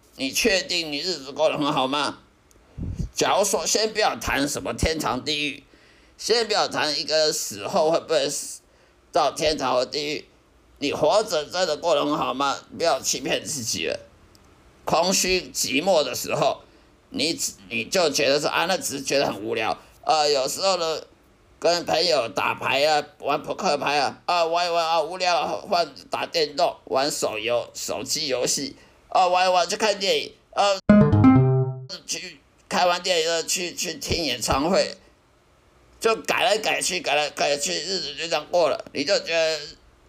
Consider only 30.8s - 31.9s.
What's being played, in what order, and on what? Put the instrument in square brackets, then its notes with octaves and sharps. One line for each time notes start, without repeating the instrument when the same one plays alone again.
[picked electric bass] G#3
D3
G#2
C4
C3